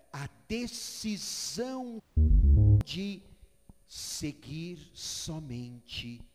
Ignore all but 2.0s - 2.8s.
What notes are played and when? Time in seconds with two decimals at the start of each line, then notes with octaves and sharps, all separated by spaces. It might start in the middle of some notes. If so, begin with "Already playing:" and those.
2.17 D#2
2.29 G1
2.43 C#2
2.57 G#2